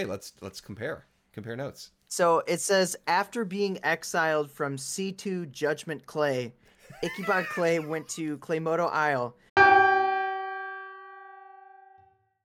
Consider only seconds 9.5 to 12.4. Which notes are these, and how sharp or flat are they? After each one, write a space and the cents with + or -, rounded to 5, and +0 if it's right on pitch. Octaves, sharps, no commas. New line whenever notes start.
G4 -40 G5 +15